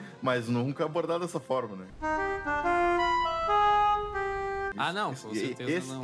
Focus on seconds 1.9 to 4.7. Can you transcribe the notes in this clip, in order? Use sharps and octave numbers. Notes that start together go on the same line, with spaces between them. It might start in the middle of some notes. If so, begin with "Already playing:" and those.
D#4
G4
D4
F4
B5
E5
G#4
G4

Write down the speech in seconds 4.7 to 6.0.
Ah, não, com certeza esse, não.